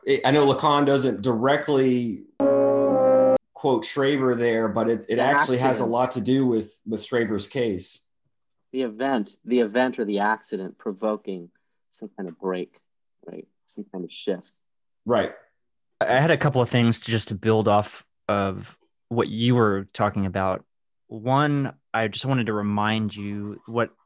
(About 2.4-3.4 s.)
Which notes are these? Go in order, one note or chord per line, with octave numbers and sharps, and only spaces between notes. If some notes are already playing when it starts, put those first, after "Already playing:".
Already playing: B2 G#3 C#4
B2 G3 C4 D#4